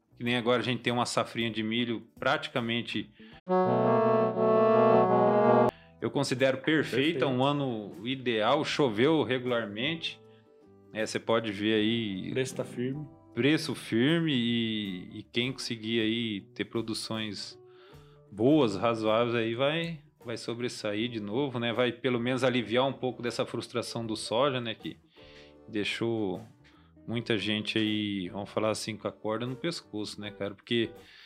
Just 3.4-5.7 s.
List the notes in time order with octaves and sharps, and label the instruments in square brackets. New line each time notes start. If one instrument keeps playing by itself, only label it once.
[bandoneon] F#3
[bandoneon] B2 [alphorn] A3
[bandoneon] A#3
B2
F#3
[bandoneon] B2 [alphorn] A3
[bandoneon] A#3
B2
F#3
[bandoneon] B2 [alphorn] G#3
[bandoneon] A#3
B2